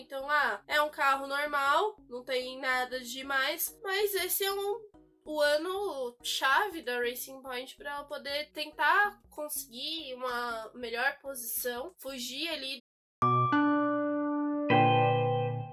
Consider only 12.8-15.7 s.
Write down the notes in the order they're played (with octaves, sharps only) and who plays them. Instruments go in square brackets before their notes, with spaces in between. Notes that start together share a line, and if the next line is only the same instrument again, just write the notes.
[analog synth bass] B2 [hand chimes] D6
[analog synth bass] D4 [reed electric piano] F#6
[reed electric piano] A#2 D3 G#5 [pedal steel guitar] B4 C5 G5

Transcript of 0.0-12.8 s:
Então, ah, é um carro normal, não tem nada demais. Mas esse é um o ano chave da Racing Point para poder tentar conseguir uma melhor posição, fugir ali